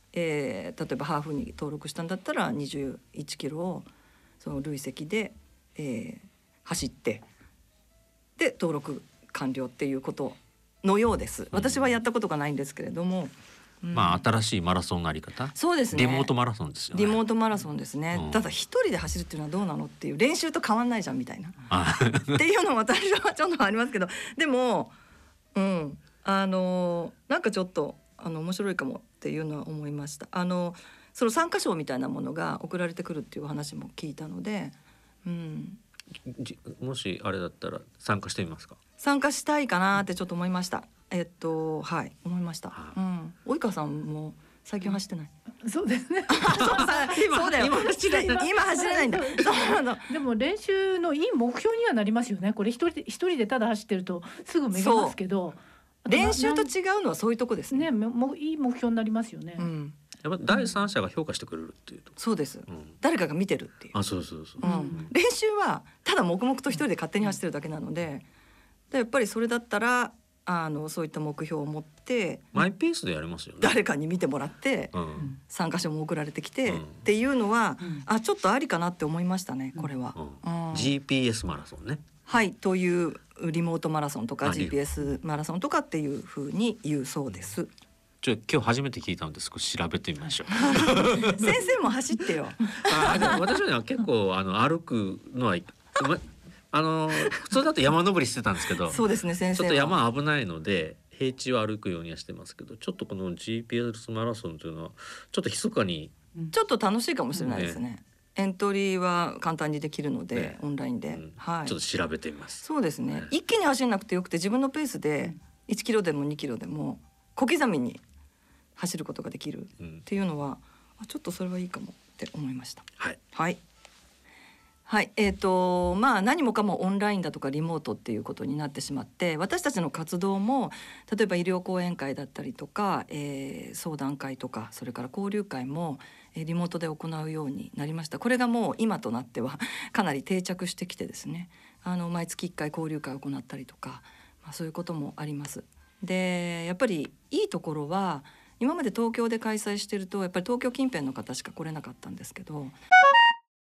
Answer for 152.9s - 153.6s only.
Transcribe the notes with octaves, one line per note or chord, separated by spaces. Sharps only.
F#5
C#5
A#5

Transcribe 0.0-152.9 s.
えー例えばハーフに登録したんだったら21 キロをその累積で、えー走ってで登録完了っていうことのようです。私はやったことがないんですけれども、うん。まあ新しいマラソンのあり方？そうですね。リモートマラソンですよね。リモートマラソンですね、うん。ただ一人で走るっていうのはどうなのっていう練習と変わんないじゃんみたいな。あ。っていうのも私はちょっとありますけど。でもうん。あのなんかちょっとあの面白いかもっていうのは思いました。あのその参加賞みたいなものが送られてくるっていう話も聞いたので、うん、じもしあれだったら参加してみますか？参加したいかなってちょっと思いました。えっとはい思いました、うん、及川さんも最近走ってない？そうですね。そうだよ。今走れない。今走れないんだ。そうなの。でも練習のいい目標にはなりますよね。これ一人で一人でただ走ってるとすぐめげますけど、練習とな違うのはそういうとこですね。ね、もいい目標になりますよね。うん、やっぱ第三者が評価してくれるっていうと、そうです、うん。誰かが見てるっていう。あそうそうそう、うん、練習はただ黙々と一人で勝手に走ってるだけなのででやっぱりそれだったらあのそういった目標を持ってマイペースでやれますよね。誰かに見てもらってうん。参加賞も送られてきて、うん。っていうのは、あちょっとありかなって思いましたねこれは。うん。うん。GPS マラソンね。はいという リモートマラソンとか GPS マラソンとかっていうふうに言うそうです。ちょ今日初めて聞いたので少し調べてみましょう。先生も走ってよ。あでも私はね結構あの歩くのはまあの普通だと山登りしてたんですけどそうですね先生は。ちょっと山危ないので平地を歩くようにはしてますけどちょっとこの GPS マラソンというのは ちょっと密かにちょっと楽しいかもしれないですね。エントリーは簡単にできるので、ね。オンラインで、うん。はい。ちょっと調べてみます。そうですね。一気に走んなくてよくて自分のペースで 1キロでも2キロでも 小刻みに走ることができるうん。っていうのはあちょっとそれはいいかもって思いました。はい。はい。はい、えーとまあ、何もかもオンラインだとかリモートっていうことになってしまって私たちの活動も例えば医療講演会だったりとか、えー相談会とかそれから交流会も、えーリモートで行うようになりました。これがもう今となってはかなり定着してきてですね。あの毎月1回交流会を行ったりとか、まあ、そういうこともあります。でやっぱりいいところは今まで東京で開催してるとやっぱり東京近辺の方しか来れなかったんですけど